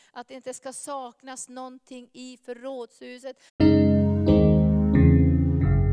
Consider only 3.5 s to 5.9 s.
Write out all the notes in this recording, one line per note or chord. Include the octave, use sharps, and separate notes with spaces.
F#2 C#3 G#3 D#4
D#2 D#3 G#3 C4 D#4
E2 C#3 E3 C4
G#1 F#2 C#3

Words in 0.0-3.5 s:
Att det inte ska saknas någonting i förrådshuset.